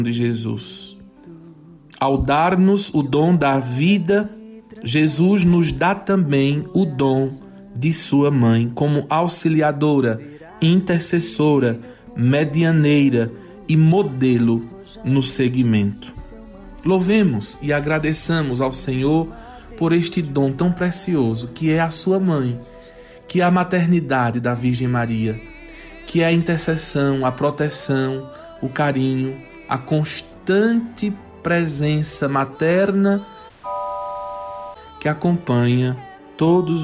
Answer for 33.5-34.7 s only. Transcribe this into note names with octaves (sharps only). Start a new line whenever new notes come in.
D5 F5 G5 B5 D#6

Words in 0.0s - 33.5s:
de Jesus. Ao dar-nos o dom da vida, Jesus nos dá também o dom de sua mãe como auxiliadora, intercessora, medianeira e modelo no seguimento. Louvemos e agradeçamos ao Senhor por este dom tão precioso que é a sua mãe, que é a maternidade da Virgem Maria, que é a intercessão, a proteção, o carinho, a constante presença materna